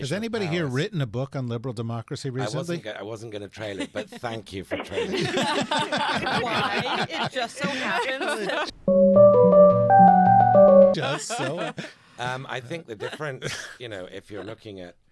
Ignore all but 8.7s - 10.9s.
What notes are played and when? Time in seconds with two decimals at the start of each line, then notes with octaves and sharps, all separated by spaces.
8.88 G3 C#5
9.15 A#2 D5
9.34 B4
9.43 F#3
9.52 D5
9.71 A#2
9.90 G5
9.99 F#3
10.08 F#5
10.26 A#2 G5
10.41 F#5
10.55 G3 D5
10.68 C#5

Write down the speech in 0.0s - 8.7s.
Has of anybody here written a book on liberal democracy I recently? I wasn't going to trail it, but thank you for trailing it. Why? It just so happens.